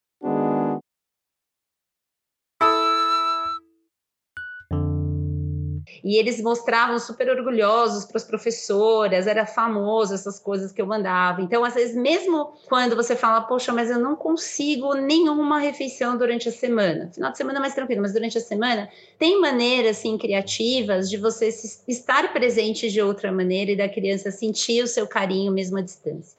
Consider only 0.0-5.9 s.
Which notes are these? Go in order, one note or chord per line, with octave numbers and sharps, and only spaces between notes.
D#3 G#3 B3 D4 F#4 G#4
E4 A4 D#6 E6
F#6
F2 D3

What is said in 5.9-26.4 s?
e eles mostravam super orgulhosos para as professoras, era famoso essas coisas que eu mandava. Então, às vezes, mesmo quando você fala, poxa, mas eu não consigo nenhuma refeição durante a semana, final de semana é mais tranquilo, mas durante a semana, tem maneiras assim criativas de você estar presente de outra maneira e da criança sentir o seu carinho mesmo à distância.